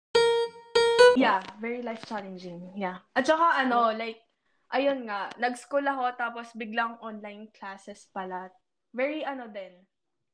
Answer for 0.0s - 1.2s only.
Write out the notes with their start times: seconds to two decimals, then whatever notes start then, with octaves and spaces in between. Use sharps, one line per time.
0.15 A#4
0.76 A#4
0.99 B4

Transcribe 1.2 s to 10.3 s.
Yeah, very life challenging. Yeah. At saka ano, like ayun nga, nag-school ako tapos biglang online classes pala. Very ano din.